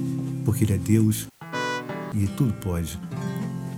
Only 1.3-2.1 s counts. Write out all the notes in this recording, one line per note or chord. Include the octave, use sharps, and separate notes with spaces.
E3
B2 D3 B4
E3 G3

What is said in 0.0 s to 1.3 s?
porque Ele é Deus